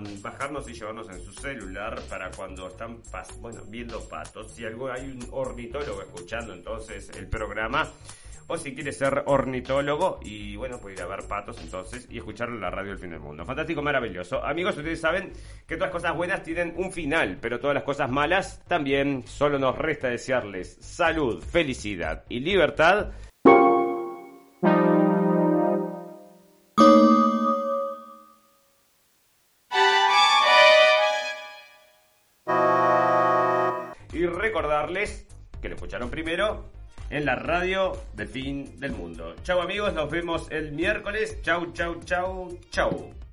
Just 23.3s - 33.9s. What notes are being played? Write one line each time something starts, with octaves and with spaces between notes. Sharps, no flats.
C#4 F4 G4 A#4 C#6
F3 G3 D#4
A3 A#3 D#4 C#5 D6 D#6
G4 F#5 A5 B5
G#5 A5 C#6 D6
D5 D#5 F#5 B5 D6
G#5
B2 F3 E4 F#4 D#5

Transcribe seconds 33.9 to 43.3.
y recordarles que lo escucharon primero en la radio del fin del mundo. Chau amigos, nos vemos el miércoles. Chau, chau, chau, chau.